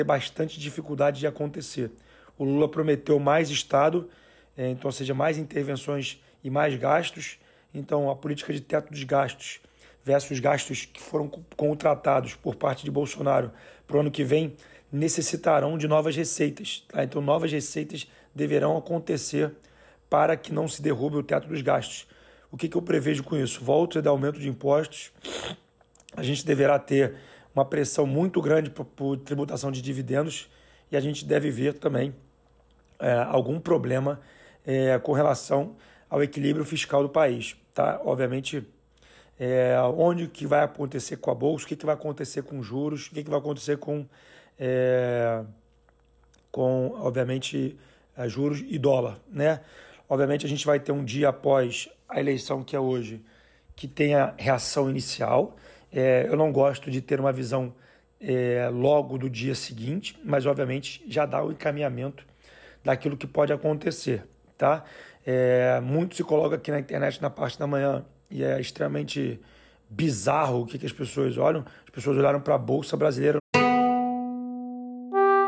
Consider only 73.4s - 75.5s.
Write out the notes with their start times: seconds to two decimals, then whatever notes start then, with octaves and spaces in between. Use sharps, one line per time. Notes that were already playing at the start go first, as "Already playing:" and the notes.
73.54 B3
75.14 G4